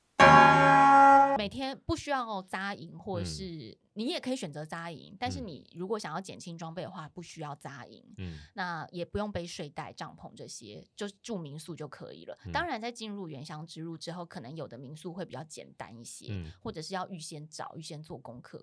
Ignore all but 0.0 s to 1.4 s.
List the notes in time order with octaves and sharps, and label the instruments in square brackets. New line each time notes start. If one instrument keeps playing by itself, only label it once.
[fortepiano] D#2 C#5 [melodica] C#4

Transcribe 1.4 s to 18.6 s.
每天不需要扎营，或者嗯是、你也可以选择扎营，但是嗯你如果想要减轻装备的话，不需要扎营。嗯那也不用背睡袋、帐篷这些，就住民宿就可以了。嗯当然，在进入原乡之路之后，可能有的民宿会比较简单一些，嗯或者是要预先找、预先做功课。